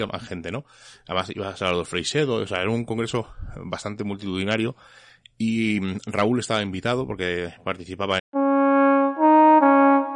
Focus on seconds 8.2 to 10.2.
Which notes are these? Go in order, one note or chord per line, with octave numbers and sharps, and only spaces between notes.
C#4
D#4
C#4